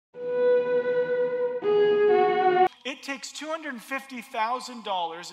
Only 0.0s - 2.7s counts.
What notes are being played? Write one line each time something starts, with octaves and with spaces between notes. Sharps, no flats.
B4
G#4
F#4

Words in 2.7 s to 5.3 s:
it takes $250,000